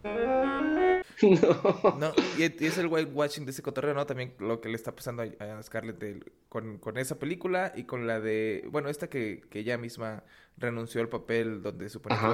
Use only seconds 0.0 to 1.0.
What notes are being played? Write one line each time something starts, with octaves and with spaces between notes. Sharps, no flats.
G#3
A#3
C4
C#4
D#4
F#4